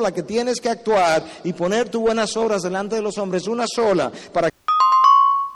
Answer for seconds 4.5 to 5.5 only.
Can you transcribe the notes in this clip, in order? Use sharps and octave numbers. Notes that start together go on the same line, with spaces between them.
D#6
C6
C6
C#6